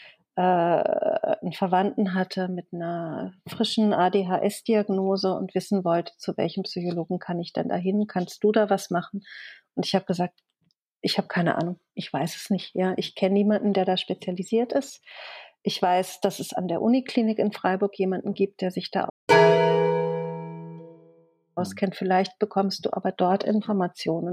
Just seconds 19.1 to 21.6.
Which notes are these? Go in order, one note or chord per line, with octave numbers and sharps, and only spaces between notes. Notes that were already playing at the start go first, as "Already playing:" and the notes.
E3 G#4 A#4 B4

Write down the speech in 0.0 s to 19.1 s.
äh, einen Verwandten hatte mit einer frischen ADHS-Diagnose und wissen wollte, zu welchem Psychologen kann ich denn da hin? Kannst du da was machen? Und ich habe gesagt, ich habe keine Ahnung, ich weiß es nicht. Ja, ich kenne niemanden, der da spezialisiert ist. Ich weiß, dass es an der Uniklinik in Freiburg jemanden gibt, der sich da mhm.